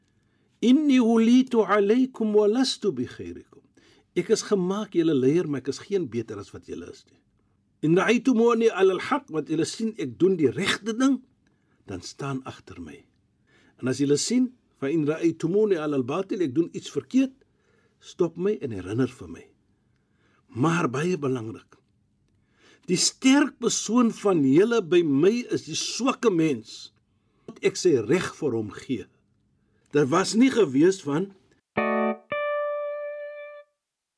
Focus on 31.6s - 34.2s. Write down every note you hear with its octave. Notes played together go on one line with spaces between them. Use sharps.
A3 F#4 D5 D#5
D5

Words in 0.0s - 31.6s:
Inni hulitu alaykum wa lastu bi khairikum. Ek is gemaak julle leier, maar ek is geen beter as wat julle is nie. In ra'aytumuni 'ala al-haq, wat julle sien ek doen die regte ding, dan staan agter my. En as julle sien, fa in ra'aytumuni 'ala al-batil, ek doen iets verkeerd, stop my en herinner vir my. Maar baie belangrik. Die sterk persoon van julle by my is die swakke mens. Ek sê reg vir hom gee. Daar was nie gewees van